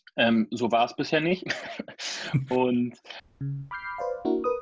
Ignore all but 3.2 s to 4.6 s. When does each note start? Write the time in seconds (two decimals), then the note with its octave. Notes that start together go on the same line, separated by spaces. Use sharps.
3.41 C#3
3.71 B5 D6 F6 G6 C7
3.98 B4 C5 D5 F5
4.25 A#3 D4 E4 F#4 A#4
4.44 A#4 B4 D#6